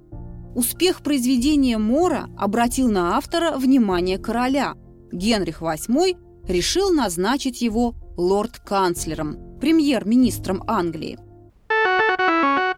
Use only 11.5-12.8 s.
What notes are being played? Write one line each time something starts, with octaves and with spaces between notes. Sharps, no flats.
A4
F#4
A4
F#4
F#4
E4
C#4
F#4